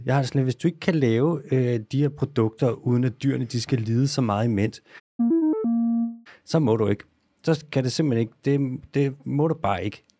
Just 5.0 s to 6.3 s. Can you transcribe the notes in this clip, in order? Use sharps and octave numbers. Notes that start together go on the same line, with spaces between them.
A#3
E4
D#4
A4
A#3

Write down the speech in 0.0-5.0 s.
Jeg har sådan hvis du ikke kan lave øh, de her produkter, uden at dyrene de skal lide så meget imens,